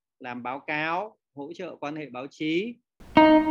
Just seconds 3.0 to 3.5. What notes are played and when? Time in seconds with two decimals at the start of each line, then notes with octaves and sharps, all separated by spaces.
3.17 D#4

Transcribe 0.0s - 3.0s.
làm báo cáo hỗ trợ quan hệ báo chí